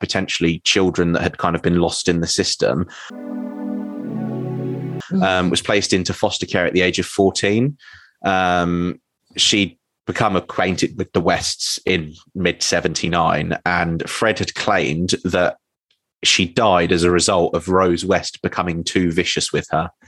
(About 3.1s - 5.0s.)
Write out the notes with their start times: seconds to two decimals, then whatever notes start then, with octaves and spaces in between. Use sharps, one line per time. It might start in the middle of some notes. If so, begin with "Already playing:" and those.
Already playing: G#3 B3 D4
3.96 C3 E3 A3 C#4 F#4